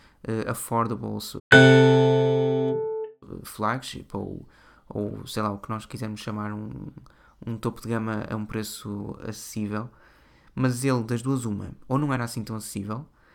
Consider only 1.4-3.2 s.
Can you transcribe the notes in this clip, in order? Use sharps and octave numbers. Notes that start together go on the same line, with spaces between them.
C3 A4 F#6